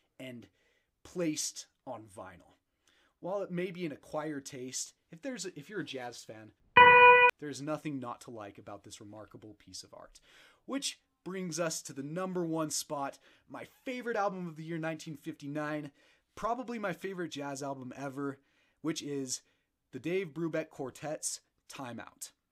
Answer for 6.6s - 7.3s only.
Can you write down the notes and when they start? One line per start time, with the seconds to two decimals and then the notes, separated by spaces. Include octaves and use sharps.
6.77 B4